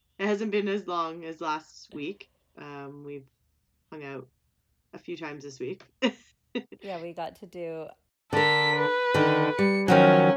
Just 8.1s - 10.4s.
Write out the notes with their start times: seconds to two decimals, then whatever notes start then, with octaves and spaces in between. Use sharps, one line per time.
8.33 D3 A4 A#4 B6
8.76 B4
9.14 D3 D#3
9.59 G3 C#7
9.88 D#3 F3 F#3 C#4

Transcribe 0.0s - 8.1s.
it hasn't been as long as last week. Um, we've hung out a few times this week. yeah, we got to do